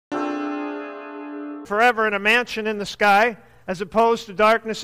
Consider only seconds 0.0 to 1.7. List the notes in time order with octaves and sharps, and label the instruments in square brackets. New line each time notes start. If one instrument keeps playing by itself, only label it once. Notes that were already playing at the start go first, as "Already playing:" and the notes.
[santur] A3 C4 F4 [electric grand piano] D4 [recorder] G#4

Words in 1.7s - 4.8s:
forever in a mansion in the sky as opposed to darkness